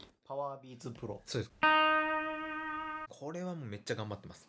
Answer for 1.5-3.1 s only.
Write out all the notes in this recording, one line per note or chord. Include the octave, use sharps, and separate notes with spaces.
D#4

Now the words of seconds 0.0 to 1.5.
パワービーツプロそうです。